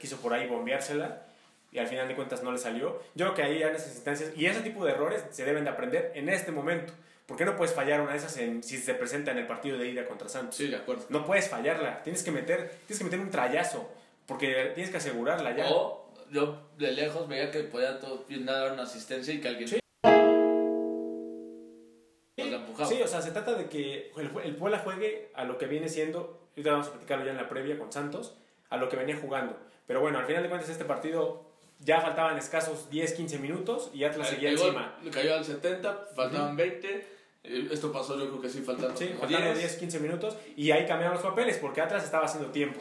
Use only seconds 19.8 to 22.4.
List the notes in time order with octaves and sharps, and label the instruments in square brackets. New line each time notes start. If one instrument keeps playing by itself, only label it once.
[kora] A#3 E4 G#4